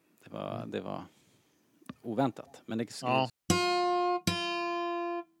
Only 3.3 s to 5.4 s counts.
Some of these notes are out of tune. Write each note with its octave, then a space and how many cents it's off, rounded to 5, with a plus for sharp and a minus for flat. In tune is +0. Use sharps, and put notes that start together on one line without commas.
F4 +30
F4 -20